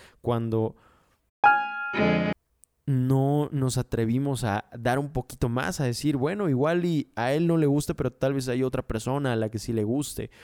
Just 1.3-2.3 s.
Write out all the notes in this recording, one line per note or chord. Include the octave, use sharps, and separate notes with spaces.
G#5 F6
F2 D3 G#3